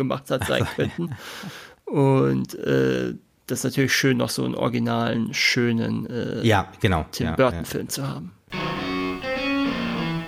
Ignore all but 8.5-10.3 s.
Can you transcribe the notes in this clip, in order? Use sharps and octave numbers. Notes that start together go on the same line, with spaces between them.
D#3 F#3
F#2 F#4
C4
C#4
F2 A#3
E3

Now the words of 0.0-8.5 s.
gemacht hat, sein könnten. Und äh, das ist natürlich schön, noch so einen originalen, schönen äh, ja, genau. Tim ja, Burton-Film ja. zu haben.